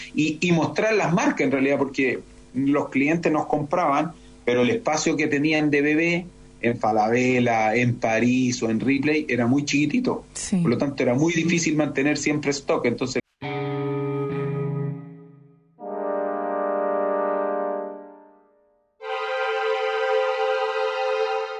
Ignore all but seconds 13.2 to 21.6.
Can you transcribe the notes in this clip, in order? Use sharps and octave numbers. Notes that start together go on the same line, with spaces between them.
C#3 D4 G#4 F#5
C#3 E3
G3 G#3 A#3 D4
A4 C5 G5 B5 D#6 F6